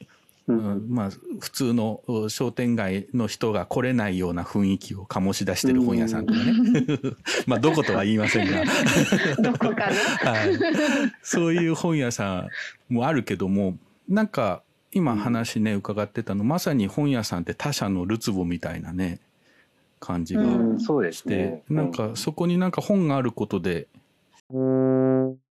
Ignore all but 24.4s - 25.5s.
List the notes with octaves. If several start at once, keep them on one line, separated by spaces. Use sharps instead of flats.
C3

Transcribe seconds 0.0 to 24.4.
う、うん、まあ、普通の商店街の人が来れないような雰囲気を醸し出してる本屋さんとかね。まあ、どことは言いませんが。どこかな、はい。そういう本屋さんもあるけども、なんか、今話ね、伺ってたの、まさに本屋さんって他社のるつぼみたいなね、感じがして、ね、なんかそこになんか本があることで、